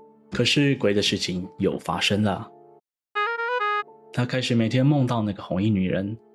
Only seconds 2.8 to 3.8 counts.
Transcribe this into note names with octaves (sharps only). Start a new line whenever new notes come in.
G#4
A#4
A#4
B4
G#4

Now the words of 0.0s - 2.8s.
可是，诡异的事情又发生了。